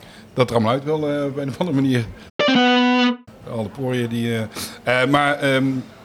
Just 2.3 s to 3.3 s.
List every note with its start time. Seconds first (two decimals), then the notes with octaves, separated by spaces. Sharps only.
2.40 D5
2.48 C4
2.56 B3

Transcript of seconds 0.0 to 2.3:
dat er allemaal uit wil eh, op een of andere manier.